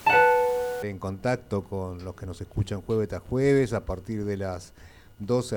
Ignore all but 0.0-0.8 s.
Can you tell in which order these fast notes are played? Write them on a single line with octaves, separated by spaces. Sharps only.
A5 F#5 B4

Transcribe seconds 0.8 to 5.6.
en contacto con los que nos escuchan jueves a jueves a partir de las 12